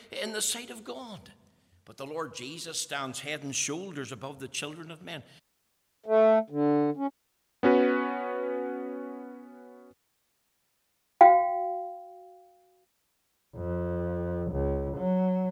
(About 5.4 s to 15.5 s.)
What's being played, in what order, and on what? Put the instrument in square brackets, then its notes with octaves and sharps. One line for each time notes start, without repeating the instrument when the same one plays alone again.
[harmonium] A3
D3
C#4
[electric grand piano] B3 C#4 F#4 B4
[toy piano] F#4 F5 G5
[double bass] F2
C#2
F#3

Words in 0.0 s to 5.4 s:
in the sight of God. But the Lord Jesus stands head and shoulders above the children of men.